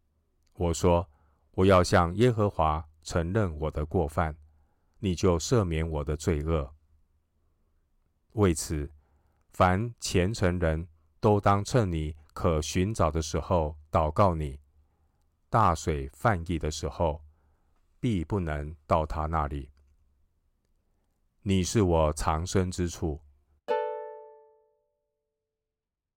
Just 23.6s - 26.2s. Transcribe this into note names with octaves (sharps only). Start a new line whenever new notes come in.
A4 B4 D5